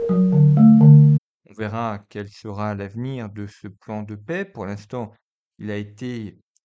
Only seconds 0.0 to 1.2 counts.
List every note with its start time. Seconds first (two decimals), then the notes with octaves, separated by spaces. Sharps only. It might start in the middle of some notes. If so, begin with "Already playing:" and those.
Already playing: A#4
0.09 F#3
0.32 D3
0.57 A3
0.81 D3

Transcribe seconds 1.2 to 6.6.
On verra quel sera l'avenir de ce plan de paix. Pour l'instant, il a été